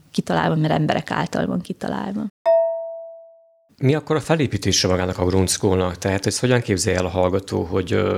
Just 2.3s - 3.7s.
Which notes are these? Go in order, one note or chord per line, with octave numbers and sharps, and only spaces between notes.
E5 A#5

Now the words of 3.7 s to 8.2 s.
Mi akkor a felépítése magának a Grund School-nak? Tehát ez hogyan képzelje el a hallgató, hogy